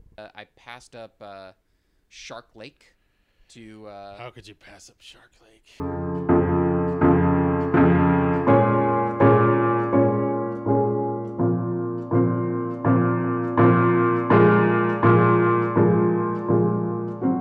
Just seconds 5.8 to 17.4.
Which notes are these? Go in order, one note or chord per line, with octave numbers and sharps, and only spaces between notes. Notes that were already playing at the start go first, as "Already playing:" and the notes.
Already playing: F2 C#3 F3
F2 C#3 F3
F2 C#3 F3
F2 C#3 F3
A#2 G#3 C#4 G#4 C#5
A#2 G#3 C#4 G#4 C#5
A#2 G#3 C#4 G#4 C#5
A#2 G#3 C#4 G#4 C#5
A#2 F3 C4
A#2 F3 C4
A#2 F3 C4
A#2 F3 C4
A#2 F3 G#3
A#2 F3 G#3
A#2 F3 G#3
A#2 F3 G#3
F#3 C4 F#4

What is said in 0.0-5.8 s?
Uh, I passed up uh, Shark Lake to. Uh, How could you pass up Shark Lake?